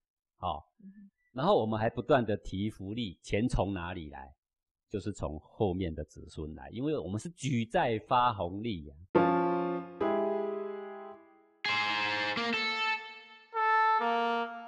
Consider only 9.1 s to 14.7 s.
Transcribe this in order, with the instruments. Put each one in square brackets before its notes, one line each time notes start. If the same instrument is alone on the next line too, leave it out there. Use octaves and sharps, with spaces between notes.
[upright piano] F3 C#4 F4
G#3 E4 G4 G#4
[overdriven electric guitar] G#4 C5
A#3
A4
[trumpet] A4
A#3